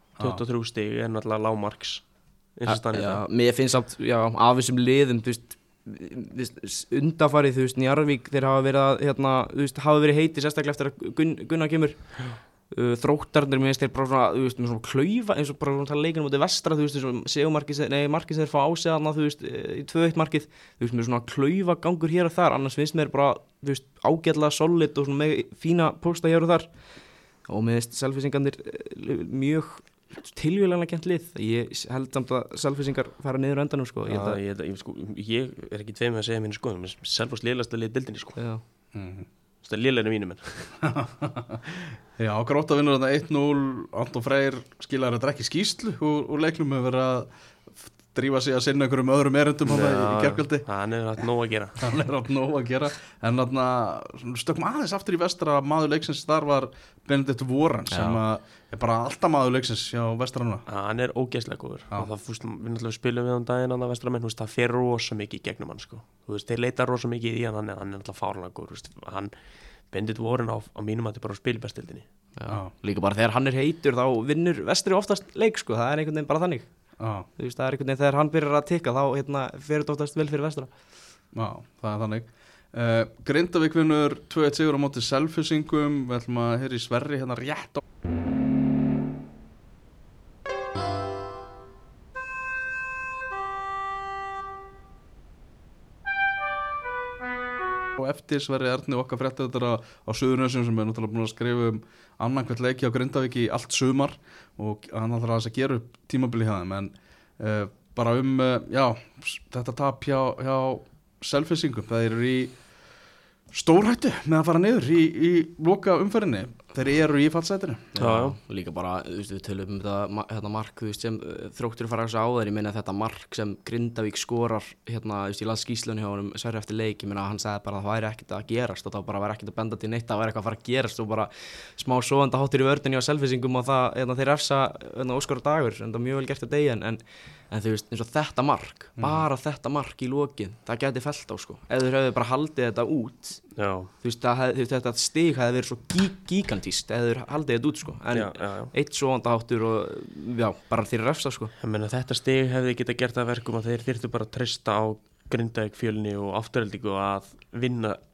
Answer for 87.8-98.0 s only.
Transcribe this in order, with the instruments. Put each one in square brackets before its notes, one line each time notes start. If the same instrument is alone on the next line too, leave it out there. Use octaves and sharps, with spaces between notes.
[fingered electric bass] F2 B3
D2 C4
[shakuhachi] G4 [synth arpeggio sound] C5 C#5
[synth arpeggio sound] G2 [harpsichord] E4 F4 B4
[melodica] C5
G4
[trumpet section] G5
D5
B4
B3
F#4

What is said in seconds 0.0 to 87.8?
23 stig er náttúrulega lágmarks mér finnst samt, já, af þessum liðum, þú veist, undafarið, þú veist, Njarvík, þeir hafa verið að, hérna, þú veist, hafa verið heiti sérstaklega eftir að Gun, Gunnar kemur. Uh, þróttarnir, mér finnst þeir bara svona, þú veist, með svona klaufa, eins og bara svona tala leikinu mútið vestra, þú veist, þessum segumarkið, nei, markið sem þeir fá áseðana, þú veist, eh, í 2-1 markið, þú veist, með svona klaufa gangur hér og þar, annars finnst mér bara, þú veist, ágætlega solid og svona með fína pósta hér og þar. Og með selfisingarnir mjög tilvíðanlega kent lið. Ég held samt að selfisingar fara niður á endanum sko. Ég að, ég, ég, sko, ég er ekki tveim með að segja mínu skoðum Selvfors liðlast að liða dildinni sko. Já, Mhm. Það er liðlega mínum en. Já, gróta vinnur þetta 1-0 Anton Freyr skilar þetta ekki skýslu úr, úr leiknum hefur verið að drífa sig að sinna einhverjum öðrum erendum hann í gerkvöldi Hann er hægt nóg að gera. Hann er átt nóg að gera. En þarna stökkum aðeins aftur í vestra maður leiksins þar var Benedikt Voran sem að er bara alltaf maður leiksins hjá vestrana Hann er ógeðslega góður. Og það fúst, við náttúrulega spilum við um daginn hann að vestramenn, veist, það fer rosa mikið í gegnum hann sko, veist, þeir leita rosa mikið í hann hann er, hann er náttúrulega fárlega góður, hann bendit vorin á, á mínum að þetta bara á spilbestildinni líka bara þegar hann er heitur þá vinnur vestri oftast leik sko. Það er einhvern veginn bara þannig Já, þú veist það er einhvern veginn þegar hann byrjar að tikka þá hérna, fer þetta oftast vel fyrir vestra. Já, það er þannig. Uh, Grindavík vinnur 2-1 sigur á móti selfisingum við ætlum að heyri Sverri hérna rétt